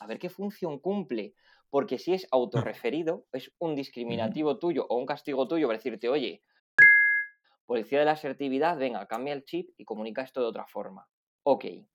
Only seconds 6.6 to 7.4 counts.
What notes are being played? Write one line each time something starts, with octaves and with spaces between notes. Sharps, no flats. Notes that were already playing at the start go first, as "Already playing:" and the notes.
G#6 C7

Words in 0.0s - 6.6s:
A ver qué función cumple. Porque si es autorreferido, es un discriminativo tuyo o un castigo tuyo para decirte, oye,